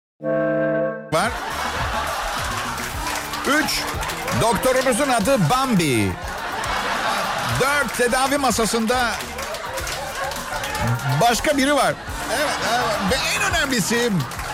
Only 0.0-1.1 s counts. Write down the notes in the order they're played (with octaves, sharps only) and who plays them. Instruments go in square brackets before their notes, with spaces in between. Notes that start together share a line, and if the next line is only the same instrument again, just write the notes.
[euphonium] D#3 [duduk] A3 [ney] C5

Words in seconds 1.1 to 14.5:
var. Üç, doktorunuzun adı Bambi. Dört, tedavi masasında başka biri var. Evet, evet. ve en önemlisi